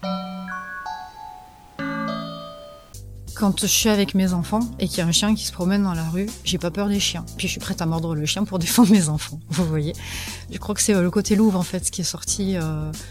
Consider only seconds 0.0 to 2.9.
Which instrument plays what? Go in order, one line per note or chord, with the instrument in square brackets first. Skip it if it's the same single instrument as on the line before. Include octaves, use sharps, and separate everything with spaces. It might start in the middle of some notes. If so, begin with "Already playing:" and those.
[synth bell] F#3 D5 F#5 D7
C#6 F#6 G#6
F#5 G#5 A5
E3 A3 C#4 C#5 D6
D5 E5 D#6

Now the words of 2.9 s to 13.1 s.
Quand je suis avec mes enfants et qu'il y a un chien qui se promène dans la rue, j'ai pas peur des chiens. Puis je suis prête à mordre le chien pour défendre mes enfants. Vous voyez Je crois que c'est euh, le côté louvre en fait qui est sorti. Euh,